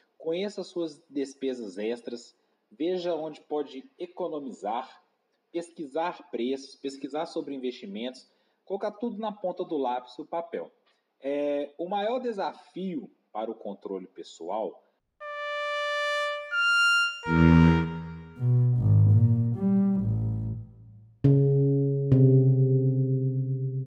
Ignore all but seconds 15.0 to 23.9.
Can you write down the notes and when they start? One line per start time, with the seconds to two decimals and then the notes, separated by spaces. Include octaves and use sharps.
15.24 D5
16.53 F6
17.25 E2 A#4
18.37 B2
18.77 G#1
19.10 A#2
19.56 G3
20.01 A1
21.24 C#3
22.12 C3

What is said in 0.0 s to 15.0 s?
conheça suas despesas extras, veja onde pode economizar, pesquisar preços, pesquisar sobre investimentos, colocar tudo na ponta do lápis e o papel. É, o maior desafio para o controle pessoal